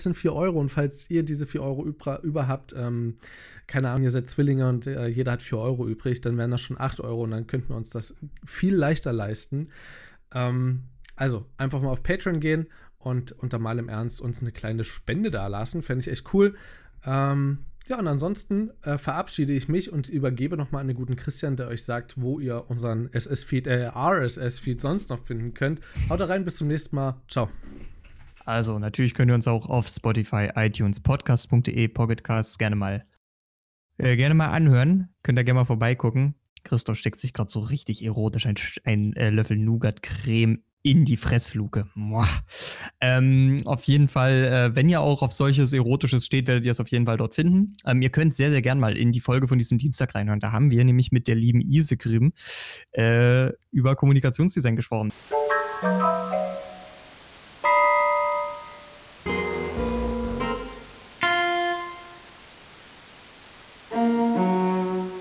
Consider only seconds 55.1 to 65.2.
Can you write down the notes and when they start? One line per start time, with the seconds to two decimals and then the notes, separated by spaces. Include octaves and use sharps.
55.31 G#4 A4 D5 F#5 A5
55.49 C6 C#6 E6 G6 G#6 A#6
55.82 F#3 B4 D#5 A#5 D6 G6
56.00 E5 F5 B5 C6 D#6 E6
56.31 C#5 D#5 F5 F#5
57.64 D5 A#5 B5 D#6 B6 C7
59.26 E2 F#3 G#4 A#4 C6
59.77 A#1 A#3 B4
60.23 F#1
60.40 C4 A#4
61.23 F4
63.92 A#3
64.35 F#3